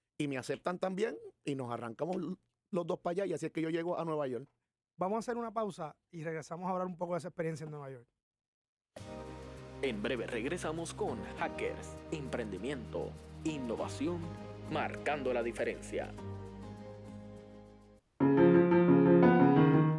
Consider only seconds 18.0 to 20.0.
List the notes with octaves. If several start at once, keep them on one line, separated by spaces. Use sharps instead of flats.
C#3
F3
F3
F3
C#3
F3
B3
C#3
D#3
D#3